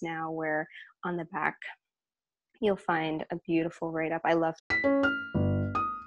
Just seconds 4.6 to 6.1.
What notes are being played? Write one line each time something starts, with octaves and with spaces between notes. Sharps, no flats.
B6
C#4
F6
G1
D#6